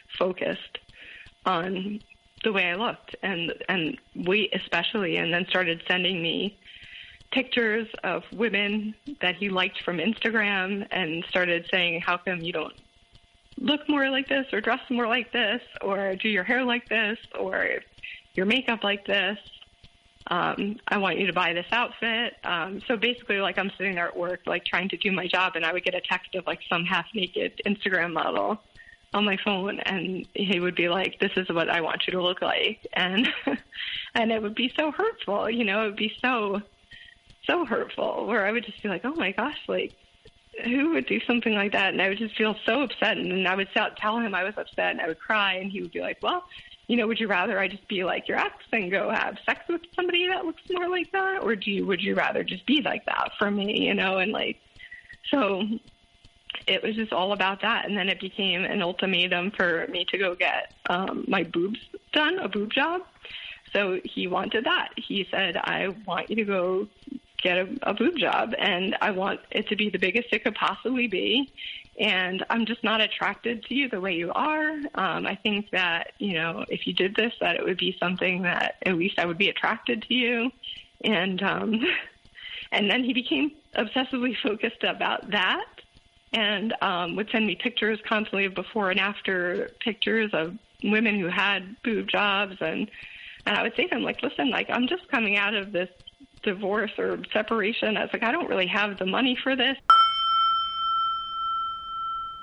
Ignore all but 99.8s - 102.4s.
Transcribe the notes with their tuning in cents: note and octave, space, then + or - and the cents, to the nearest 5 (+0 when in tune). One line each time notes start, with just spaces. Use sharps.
E6 +25